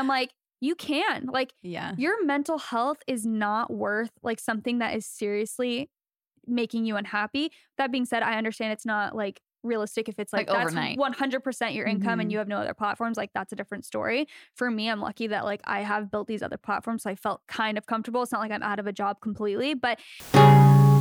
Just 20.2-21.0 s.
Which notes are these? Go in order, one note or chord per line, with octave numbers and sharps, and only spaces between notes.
C#3 G3 G#4